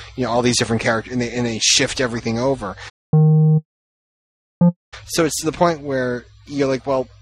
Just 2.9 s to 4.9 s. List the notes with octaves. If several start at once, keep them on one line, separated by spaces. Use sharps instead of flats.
D#3
F3